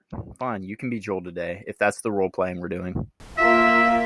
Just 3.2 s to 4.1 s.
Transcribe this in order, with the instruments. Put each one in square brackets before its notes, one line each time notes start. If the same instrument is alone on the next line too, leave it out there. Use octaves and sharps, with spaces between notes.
[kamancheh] A#3 F4 [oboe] E5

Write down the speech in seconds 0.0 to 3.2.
Well, fine, you can be Joel today if that's the role playing we're doing.